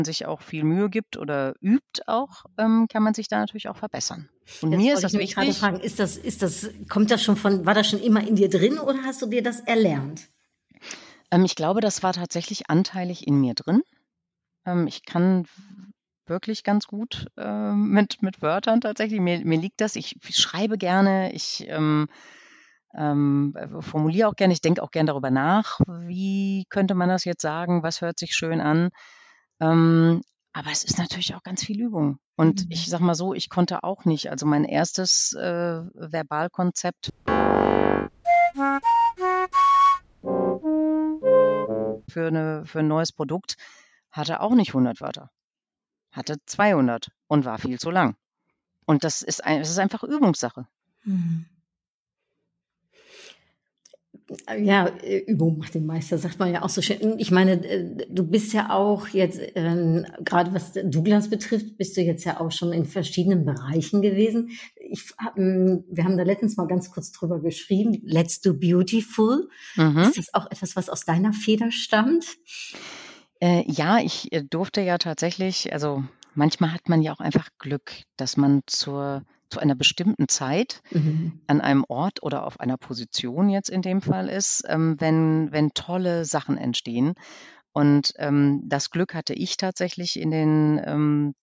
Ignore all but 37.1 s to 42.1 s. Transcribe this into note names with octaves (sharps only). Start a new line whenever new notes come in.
G1 D2
F5
C#4
A#5
F#4
C#6
F#2 B2 F#3 G3 C5
D#4
D3 G#3 C5
C#2 A2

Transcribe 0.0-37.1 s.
sich auch viel Mühe gibt oder übt auch, ähm, kann man sich da natürlich auch verbessern. Und Jetzt mir ist das ich mich gerade wichtig. fragen, ist das, ist das, kommt das schon von, war das schon immer in dir drin oder hast du dir das erlernt? Ähm, ich glaube, das war tatsächlich anteilig in mir drin. Ähm, ich kann wirklich ganz gut äh, mit, mit Wörtern tatsächlich. Mir, mir liegt das. Ich schreibe gerne. Ich ähm, ähm, formuliere auch gerne. Ich denke auch gerne darüber nach. Wie könnte man das jetzt sagen? Was hört sich schön an? Ähm, aber es ist natürlich auch ganz viel Übung. Und Mhm. ich sag mal so, ich konnte auch nicht. Also mein erstes äh, Verbalkonzept